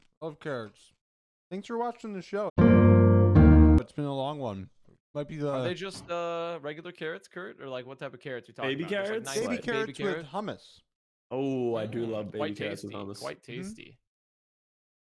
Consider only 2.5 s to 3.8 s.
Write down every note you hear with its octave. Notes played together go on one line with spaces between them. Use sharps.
G2 F3 A#3
D#2 D#3 A#3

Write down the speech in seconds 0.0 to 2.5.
Love carrots. Thanks for watching the show.